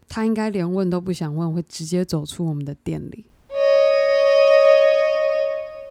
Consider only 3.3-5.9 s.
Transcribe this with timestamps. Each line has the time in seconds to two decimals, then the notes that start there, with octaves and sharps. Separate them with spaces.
3.52 C#5 D#5